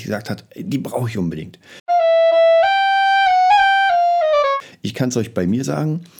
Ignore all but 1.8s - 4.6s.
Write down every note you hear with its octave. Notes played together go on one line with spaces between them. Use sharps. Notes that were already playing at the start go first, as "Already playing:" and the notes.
F5
E5
E5
G5
F#5
G#5
G5
F5
D#5
D5
C#5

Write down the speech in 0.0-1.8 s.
gesagt habt, die brauche ich unbedingt.